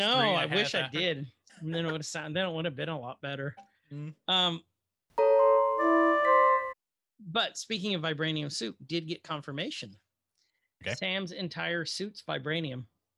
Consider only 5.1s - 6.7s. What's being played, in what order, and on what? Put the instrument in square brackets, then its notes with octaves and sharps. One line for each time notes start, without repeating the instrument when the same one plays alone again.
[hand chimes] A4 C#5 A#5
C6
[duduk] E4 [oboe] D5
[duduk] C5 [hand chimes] B6